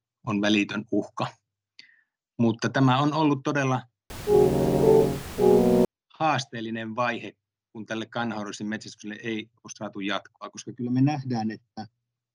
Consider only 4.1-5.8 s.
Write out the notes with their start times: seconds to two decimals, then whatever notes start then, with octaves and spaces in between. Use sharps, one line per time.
4.26 D#2 C#3 F#3 F#4 G#4
4.83 G4 A4
5.39 B2 F#3 A#3 F#4 G#4